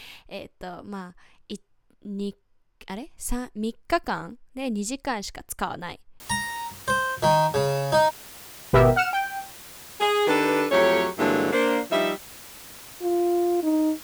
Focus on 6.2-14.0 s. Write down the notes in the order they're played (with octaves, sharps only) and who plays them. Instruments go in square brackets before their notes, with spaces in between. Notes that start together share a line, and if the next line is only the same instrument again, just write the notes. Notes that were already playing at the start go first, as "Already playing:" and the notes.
[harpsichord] A#5
C5
D#3
C#3
D#4
[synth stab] G#1 B2 B3 G4 A#4 E5
F#5 F6 C#7 E7
G5
[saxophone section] G#4
D#3 D4 G4 A4 B4
F2 F#3 A3 G4 C#5
G2 D3 E3 F#3 G#3 A#3
A#3 D4 C5
F3 G3 D#4 E5
[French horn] F4
D#4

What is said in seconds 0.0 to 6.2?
えっ、ー、とまあ2 あれ？3, 3日間で2時間しか使わないっ